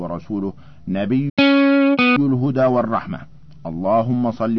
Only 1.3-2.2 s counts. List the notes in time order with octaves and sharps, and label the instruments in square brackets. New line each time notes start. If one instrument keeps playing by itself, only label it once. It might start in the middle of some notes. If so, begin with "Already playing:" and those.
[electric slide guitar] C#4
B3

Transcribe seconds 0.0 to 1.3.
ورسوله نبي